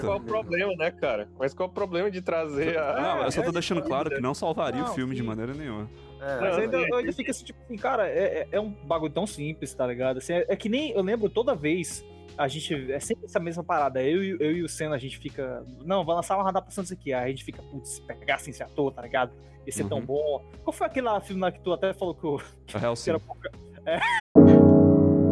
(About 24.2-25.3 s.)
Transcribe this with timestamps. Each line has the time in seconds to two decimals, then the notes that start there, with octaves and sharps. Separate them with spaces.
24.35 G1 F#2 D#3 G#3 C#4